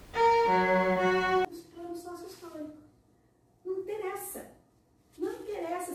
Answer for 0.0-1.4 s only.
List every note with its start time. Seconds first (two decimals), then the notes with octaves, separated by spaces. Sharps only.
0.14 A#4
0.49 F#3
0.99 F#4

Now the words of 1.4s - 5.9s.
com os planos sócio-históricos. Não interessa. Não interessa